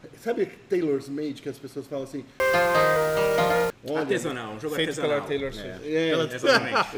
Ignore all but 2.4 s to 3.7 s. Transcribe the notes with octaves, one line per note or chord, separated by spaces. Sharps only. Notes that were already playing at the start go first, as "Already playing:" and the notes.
Already playing: G4 C5
F3 F4
D#3 D#4
A#4
G3
F3 F4
F4